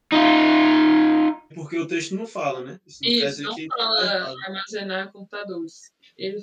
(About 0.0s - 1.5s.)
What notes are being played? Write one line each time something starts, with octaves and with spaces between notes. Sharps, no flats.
D#4 F4